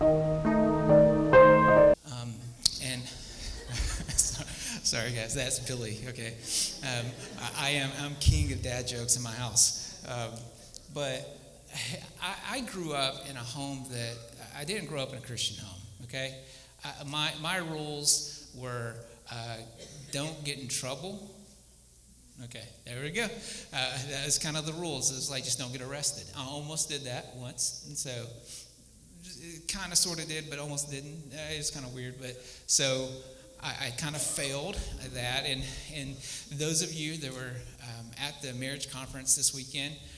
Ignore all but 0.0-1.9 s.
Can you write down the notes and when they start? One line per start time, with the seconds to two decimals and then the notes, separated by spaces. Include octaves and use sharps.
0.01 D#3 D#5
0.45 A3 D#4
0.89 D#3 D5
1.32 A3 D#4 C5
1.68 D#5
1.76 D5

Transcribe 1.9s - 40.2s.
um, and sorry guys, that's Billy. Okay, um, I, I, am I'm king of dad jokes in my house, um, but I, I, grew up in a home that I didn't grow up in a Christian home. Okay, I, my my rules were uh, don't get in trouble. Okay, there we go. Uh, that was kind of the rules. It's like just don't get arrested. I almost did that once, and so kind of sort of did, but almost didn't. Uh, it's kind of weird, but so I, I kind of failed at that. And and those of you that were um, at the marriage conference this weekend